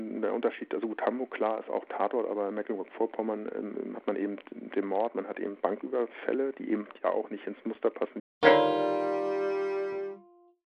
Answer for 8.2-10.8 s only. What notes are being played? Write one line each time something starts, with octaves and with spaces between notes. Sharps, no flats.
D3 D#3 G3 A#3 F4 C#5 B5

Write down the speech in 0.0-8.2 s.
der Unterschied, also gut, Hamburg klar ist auch Tatort, aber in Mecklenburg-Vorpommern ähm, hat man eben den Mord, man hat eben Banküberfälle, die eben ja auch nicht ins Muster passen, die